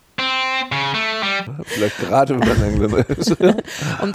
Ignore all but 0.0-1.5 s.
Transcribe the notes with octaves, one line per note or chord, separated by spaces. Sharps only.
C4
C#3
A3
G3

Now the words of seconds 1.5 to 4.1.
vielleicht gerade wenn man Engländer ist. Und